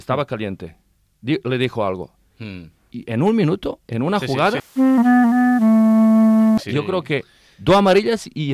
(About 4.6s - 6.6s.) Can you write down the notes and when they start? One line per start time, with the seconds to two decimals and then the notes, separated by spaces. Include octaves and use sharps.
4.76 C4
4.97 A#3
5.03 B3
5.24 A#3
5.32 B3
5.60 A3